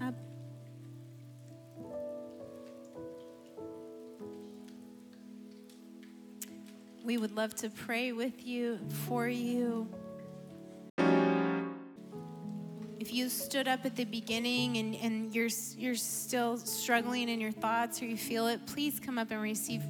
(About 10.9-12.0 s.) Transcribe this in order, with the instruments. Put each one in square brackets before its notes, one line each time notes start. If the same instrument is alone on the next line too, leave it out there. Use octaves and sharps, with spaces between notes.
[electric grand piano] F3 G3 A3 C#4 D#4 F#4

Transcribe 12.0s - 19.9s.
If you stood up at the beginning and, and you're, you're still struggling in your thoughts or you feel it, please come up and receive